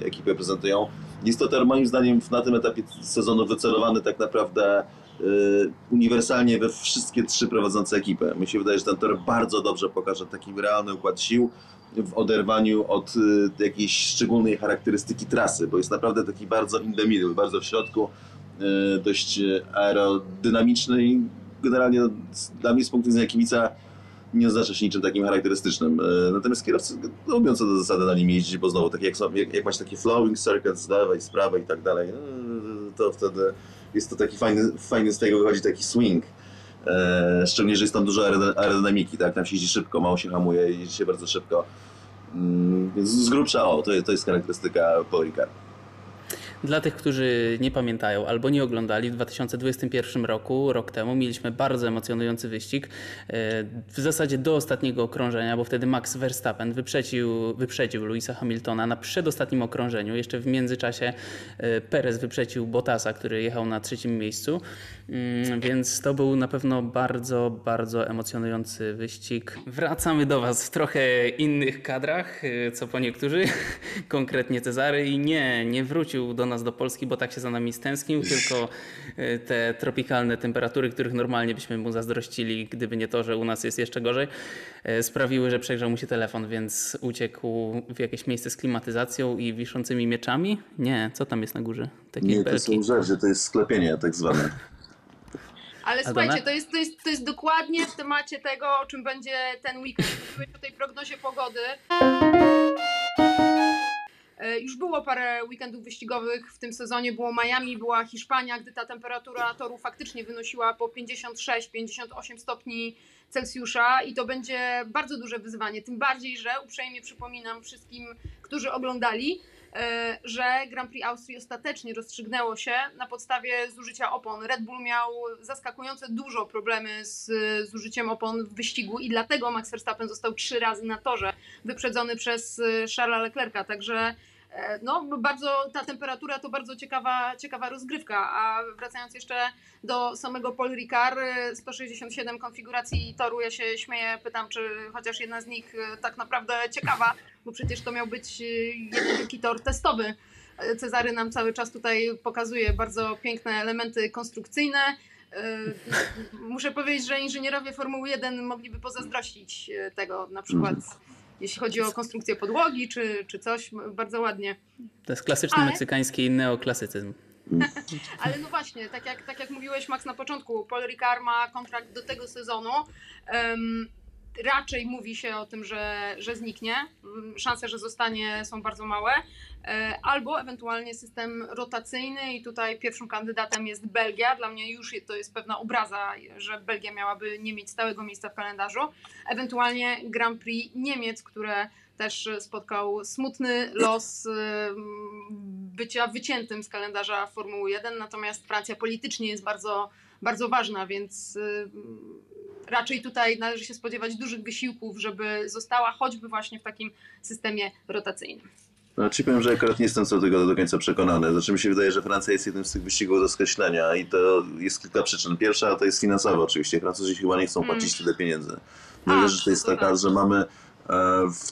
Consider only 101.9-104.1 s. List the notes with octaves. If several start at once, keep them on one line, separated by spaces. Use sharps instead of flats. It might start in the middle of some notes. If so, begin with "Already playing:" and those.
Already playing: F4
C4
D#4
F4
D#4 C#5
F5
D#4 F#5
D#4
G#5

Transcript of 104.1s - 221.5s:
E, Już było parę weekendów wyścigowych w tym sezonie. Było Miami, była Hiszpania, gdy ta temperatura toru faktycznie wynosiła po 56-58 stopni Celsjusza i to będzie bardzo duże wyzwanie. Tym bardziej, że uprzejmie przypominam wszystkim, którzy oglądali, e, że Grand Prix Austrii ostatecznie rozstrzygnęło się na podstawie zużycia opon. Red Bull miał zaskakujące dużo problemy z zużyciem opon w wyścigu i dlatego Max Verstappen został trzy razy na torze wyprzedzony przez e, Charlesa Leclerca. Także no, bardzo ta temperatura to bardzo ciekawa, ciekawa rozgrywka. A wracając jeszcze do samego Paul Ricard, 167 konfiguracji toru, ja się śmieję, pytam, czy chociaż jedna z nich e, tak naprawdę ciekawa, bo przecież to miał być e, jeden wielki tor testowy. Cezary nam cały czas tutaj pokazuje bardzo piękne elementy konstrukcyjne. Muszę powiedzieć, że inżynierowie Formuły 1 mogliby pozazdrościć tego na przykład. Jeśli chodzi o konstrukcję podłogi czy, czy coś, bardzo ładnie. To jest klasyczny Ale... meksykański neoklasycyzm. Ale no właśnie, tak jak, tak jak mówiłeś Max na początku, Paul Ricard ma kontrakt do tego sezonu. Um, raczej mówi się o tym, że, że zniknie. Szanse, że zostanie są bardzo małe. E, albo ewentualnie system rotacyjny i tutaj pierwszym kandydatem jest Belgia. Dla mnie już to jest pewna obraza, że Belgia miałaby nie mieć stałego miejsca w kalendarzu. Ewentualnie Grand Prix Niemiec, które też spotkał smutny los e, bycia wyciętym z kalendarza Formuły 1, natomiast Francja politycznie jest bardzo, bardzo ważna, więc e, raczej tutaj należy się spodziewać dużych wysiłków, żeby została choćby właśnie w takim systemie rotacyjnym. No, ci powiem, że akurat nie jestem co do tego do końca przekonany. Znaczy mi się wydaje, że Francja jest jednym z tych wyścigów do skreślenia i to jest kilka przyczyn. Pierwsza to jest finansowa oczywiście. Francuzi chyba nie chcą płacić mm. tyle pieniędzy. Druga rzecz to jest taka, że mamy e, w